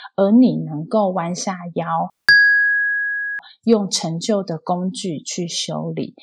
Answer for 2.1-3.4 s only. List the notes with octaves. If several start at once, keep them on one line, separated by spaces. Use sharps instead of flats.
G#6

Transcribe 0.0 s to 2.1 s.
而你能够弯下腰，